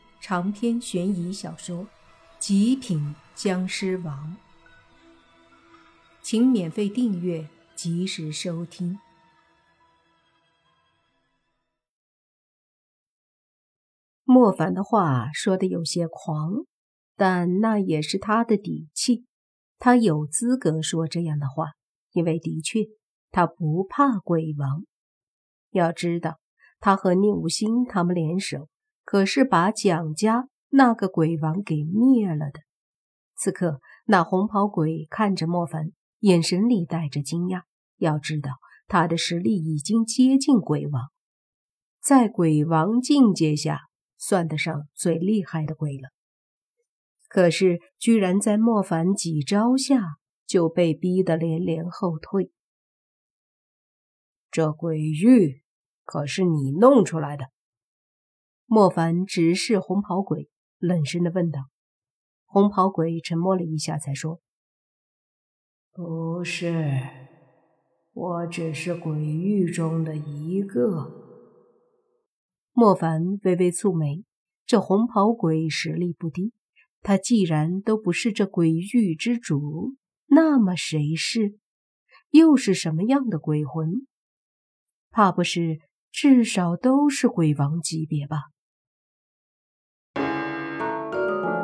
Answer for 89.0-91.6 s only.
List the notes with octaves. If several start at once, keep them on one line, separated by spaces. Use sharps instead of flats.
C#2 D3 C#4 D4 E4 G#4
A3 A#5 C#6 F#6
A#3 F#4 D5 F6
G#3 C#5 D#6
F3 A3 D4 G#5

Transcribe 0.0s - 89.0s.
长篇悬疑小说《极品僵尸王》，请免费订阅，及时收听。莫凡的话说的有些狂，但那也是他的底气，他有资格说这样的话，因为的确他不怕鬼王。要知道，他和宁无心他们联手。可是把蒋家那个鬼王给灭了的。此刻，那红袍鬼看着莫凡，眼神里带着惊讶。要知道，他的实力已经接近鬼王，在鬼王境界下算得上最厉害的鬼了。可是，居然在莫凡几招下就被逼得连连后退。这鬼玉可是你弄出来的？莫凡直视红袍鬼，冷声的问道：“红袍鬼沉默了一下，才说：‘不是，我只是鬼域中的一个。’”莫凡微微蹙眉，这红袍鬼实力不低，他既然都不是这鬼域之主，那么谁是？又是什么样的鬼魂？怕不是至少都是鬼王级别吧？